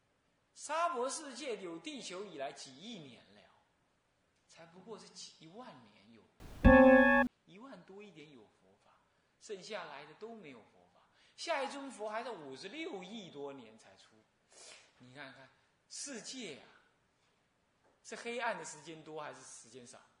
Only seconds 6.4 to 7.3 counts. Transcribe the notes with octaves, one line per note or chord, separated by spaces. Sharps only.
B3 C4 C#5 G#5 A5